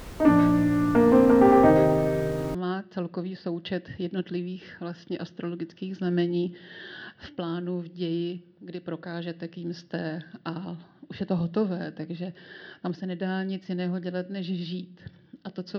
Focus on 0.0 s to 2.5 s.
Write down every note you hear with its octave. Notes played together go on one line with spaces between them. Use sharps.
D#4
A#2 F3 D4
A#3
C4
A#3
G4
G4
C3 D#3 D#4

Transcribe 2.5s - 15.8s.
má celkový součet jednotlivých vlastně astrologických znamení v plánu, v ději, kdy prokážete, kým jste a už je to hotové, takže tam se nedá nic jiného dělat, než žít. A to, co